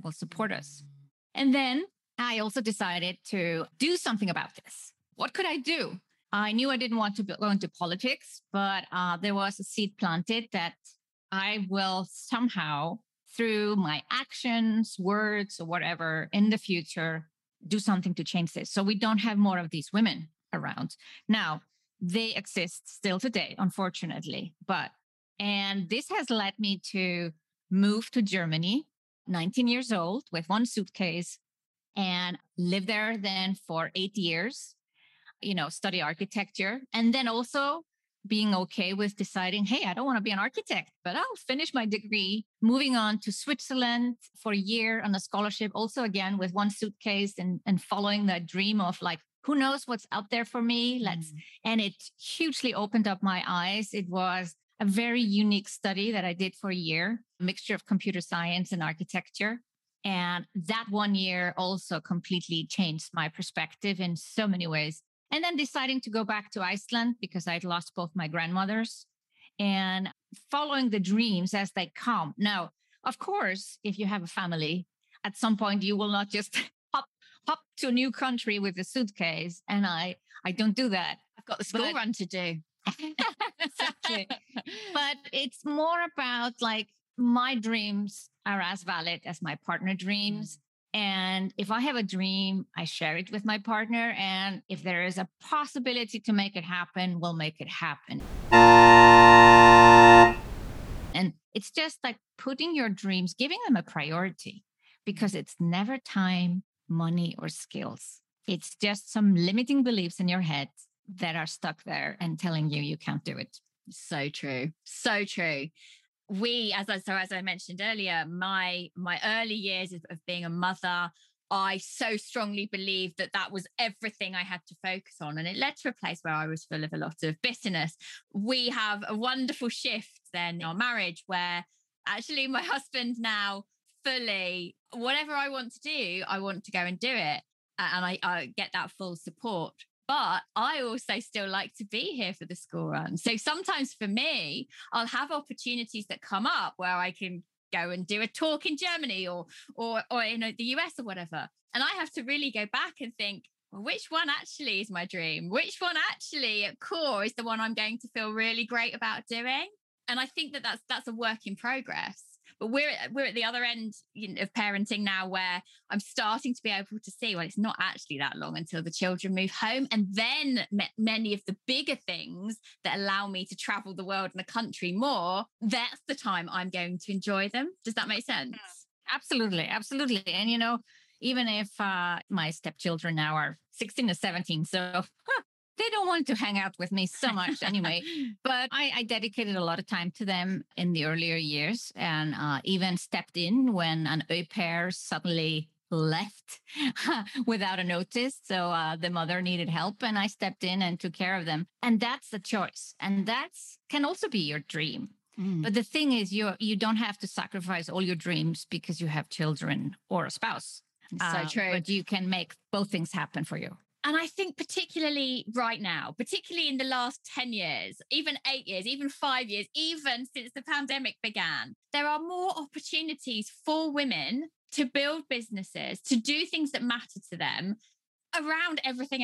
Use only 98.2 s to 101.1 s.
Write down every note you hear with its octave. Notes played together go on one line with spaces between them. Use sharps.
A#2 F4 A5 A#5